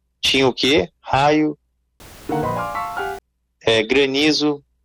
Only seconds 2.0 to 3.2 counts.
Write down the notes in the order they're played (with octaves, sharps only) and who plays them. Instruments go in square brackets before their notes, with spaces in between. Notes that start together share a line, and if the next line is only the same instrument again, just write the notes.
[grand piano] D3 D#3 A#3 F#5 A#5
A#1 B4 D#5 B5 C6
D5 F5 G#5 C6 D6 F6
F5 A5 C6 C#6 E6 B6
G4 F5 F#5 G#5 F6 F#6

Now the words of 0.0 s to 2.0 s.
tinha o que? Raio,